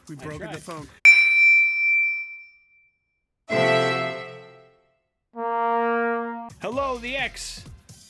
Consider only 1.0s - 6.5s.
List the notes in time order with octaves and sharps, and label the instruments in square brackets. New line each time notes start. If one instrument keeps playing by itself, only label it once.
[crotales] D7
[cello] C3 F3 [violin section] F#4 E5 [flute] A4
[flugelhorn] A#3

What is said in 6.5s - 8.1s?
Hello, the X.